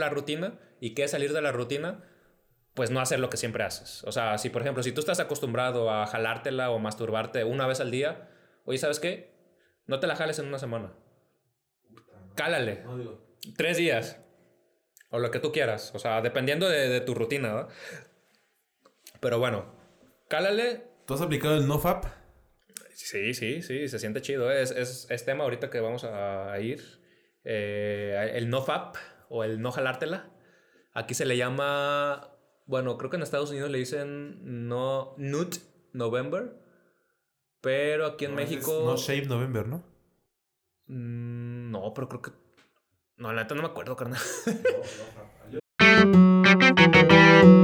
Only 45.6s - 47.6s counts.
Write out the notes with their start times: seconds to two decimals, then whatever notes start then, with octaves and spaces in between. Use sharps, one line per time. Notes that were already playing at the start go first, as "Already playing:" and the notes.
45.81 G3 A3
45.97 G3
46.13 F#3
46.46 G3
46.62 C4
46.78 E3 F#3
46.94 D#3 F#3
47.10 E3 G3
47.42 F#3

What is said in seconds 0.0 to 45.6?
la rutina. ¿Y qué es salir de la rutina? Pues no hacer lo que siempre haces. O sea, si por ejemplo, si tú estás acostumbrado a jalártela o masturbarte una vez al día, oye, ¿sabes qué? No te la jales en una semana. Cálale. Tres días. O lo que tú quieras. O sea, dependiendo de, de tu rutina, ¿verdad? Pero bueno, cálale. ¿Tú has aplicado el NoFap? Sí, sí, sí, se siente chido. Es, es, es tema ahorita que vamos a, a ir. Eh, el no-fap o el no jalártela. Aquí se le llama. Bueno, creo que en Estados Unidos le dicen no Nut November. Pero aquí en No, ese es México. No Shave November, ¿no? Mm, no, pero creo que. No, la neta no me acuerdo, carnal. No,